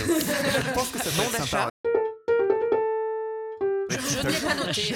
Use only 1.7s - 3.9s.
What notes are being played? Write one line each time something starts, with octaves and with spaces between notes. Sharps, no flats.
A#4
A4
A#4
G4
A4
A#4
A4
G4